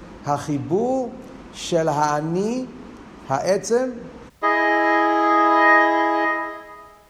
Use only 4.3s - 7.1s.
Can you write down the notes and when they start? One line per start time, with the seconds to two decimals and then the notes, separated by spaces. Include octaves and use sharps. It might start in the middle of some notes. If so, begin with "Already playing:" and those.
4.42 E4 G#4 D#5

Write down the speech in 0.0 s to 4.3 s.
החיבור של האני, העצם,